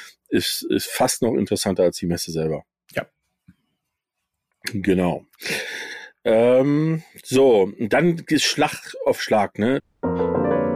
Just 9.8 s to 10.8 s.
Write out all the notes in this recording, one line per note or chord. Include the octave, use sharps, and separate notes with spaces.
F2 A#4 C5
A4 B4
D3 G3 A#3 A#4 C5
D5
B4 C#5